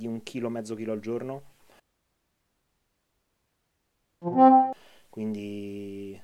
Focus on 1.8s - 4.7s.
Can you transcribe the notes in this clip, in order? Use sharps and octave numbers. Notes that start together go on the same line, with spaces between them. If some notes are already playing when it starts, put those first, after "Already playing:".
F3
B2
C4